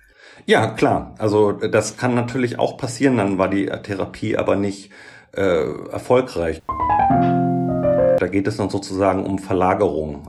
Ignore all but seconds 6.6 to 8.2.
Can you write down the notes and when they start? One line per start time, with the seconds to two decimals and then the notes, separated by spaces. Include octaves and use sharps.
6.69 C6
6.80 B5
6.89 G#5
6.99 G5
7.10 C3 F3 F5
7.68 D#5
7.83 D5
7.98 C5